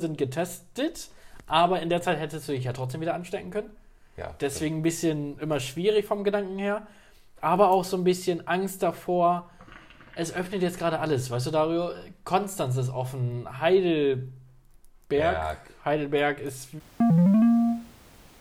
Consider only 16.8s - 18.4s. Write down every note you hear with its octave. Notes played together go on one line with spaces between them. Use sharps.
A#3
E3
F3
G3
A3
A#3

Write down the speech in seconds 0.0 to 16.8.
sind getestet, aber in der Zeit hättest du dich ja trotzdem wieder anstecken können. Ja. Deswegen ein bisschen immer schwierig vom Gedanken her. aber auch so ein bisschen Angst davor. Es öffnet jetzt gerade alles, weißt du, Dario? Konstanz ist offen, Heidelberg, Berg. Heidelberg ist